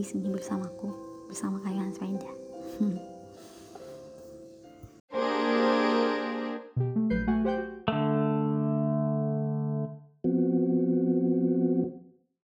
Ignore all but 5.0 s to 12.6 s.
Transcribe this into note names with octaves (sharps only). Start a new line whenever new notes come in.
A#3 D4 G4 G#4 A#4 C5
B2 G4
A3
A#1 F#3 B4 G6 C7
A3 F#4 F#5 G#5
G4 C5 F#5 G5 G6
F#4
D3 A3
F3 B3 C4 F#4